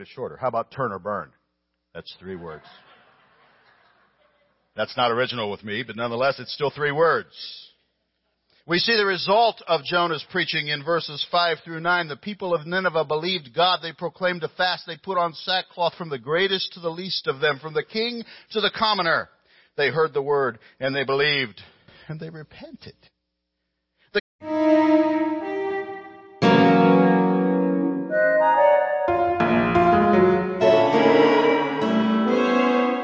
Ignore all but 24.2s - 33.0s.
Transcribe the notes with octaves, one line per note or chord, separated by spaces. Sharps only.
D#4 E4
G4
E3 F#3 A#3 B3 C#4
C5 D#5 F#6
G#5 A#5 D#6
C#5 D5 F#5
F4
A#1
F4
G#3
F#3
D3 C#4 F4 A4 C#5 E5 B5
A#3 D#4 G#4 A#4
G3 A3 E4
B3 C#4 C5 C#5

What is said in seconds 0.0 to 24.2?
it shorter. How about turn or burn? That's three words. That's not original with me, but nonetheless, it's still three words. We see the result of Jonah's preaching in verses 5 through 9. The people of Nineveh believed God. They proclaimed a fast. They put on sackcloth from the greatest to the least of them, from the king to the commoner. They heard the word and they believed and they repented. The